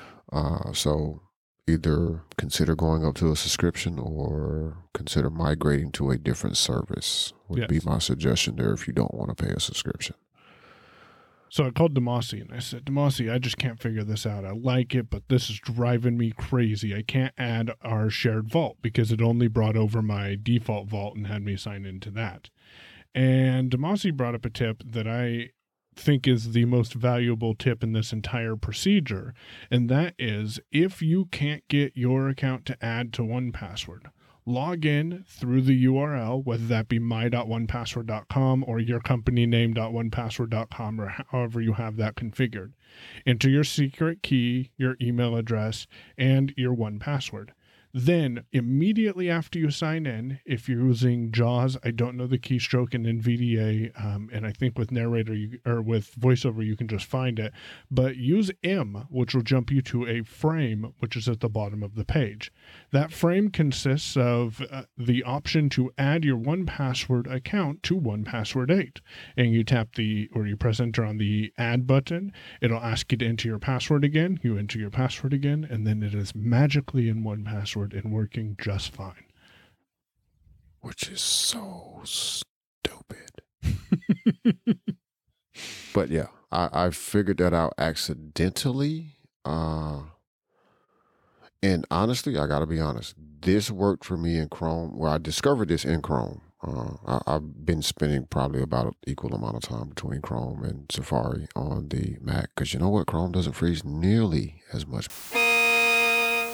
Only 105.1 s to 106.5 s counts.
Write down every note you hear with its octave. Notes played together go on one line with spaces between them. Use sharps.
A#3 D#6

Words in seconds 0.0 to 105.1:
Uh, so either consider going up to a subscription or consider migrating to a different service would be my suggestion there if you don't want to pay a subscription. So I called Damashe and I said, Damashe, I just can't figure this out. I like it, but this is driving me crazy. I can't add our shared vault because it only brought over my default vault and had me sign into that. And Damashe brought up a tip that I think is the most valuable tip in this entire procedure. And that is if you can't get your account to add to one password, log in through the URL, whether that be my.onepassword.com or your company name.onepassword.com or however you have that configured. Enter your secret key, your email address, and your one password. Then, immediately after you sign in, if you're using JAWS, I don't know the keystroke in NVDA, um, and I think with narrator you, or with voiceover, you can just find it. But use M, which will jump you to a frame, which is at the bottom of the page. That frame consists of uh, the option to add your 1Password account to 1Password8. And you tap the, or you press enter on the add button. It'll ask you to enter your password again. You enter your password again, and then it is magically in 1Password forward and working just fine. Which is so stupid. but yeah, I, I figured that out accidentally. Uh, and honestly, I got to be honest, this worked for me in Chrome, where well, I discovered this in Chrome. Uh, I, have been spending probably about an equal amount of time between Chrome and Safari on the Mac because you know what? Chrome doesn't freeze nearly as much.